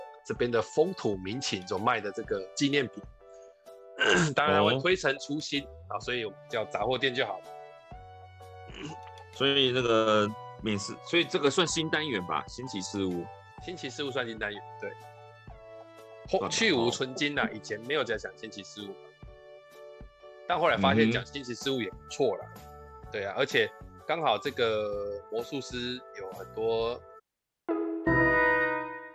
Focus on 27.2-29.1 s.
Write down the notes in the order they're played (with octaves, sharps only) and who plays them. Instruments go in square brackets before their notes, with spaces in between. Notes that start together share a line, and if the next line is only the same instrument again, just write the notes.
[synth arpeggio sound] E4 G#4
[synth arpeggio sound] A#1 C3 [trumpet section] D#4 B4 [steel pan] E4 [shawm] A#5